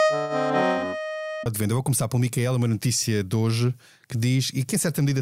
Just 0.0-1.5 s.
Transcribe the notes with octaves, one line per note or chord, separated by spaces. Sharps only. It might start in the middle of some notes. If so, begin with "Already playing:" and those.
Already playing: D#5
D3
C4
F#3 D#5
F#2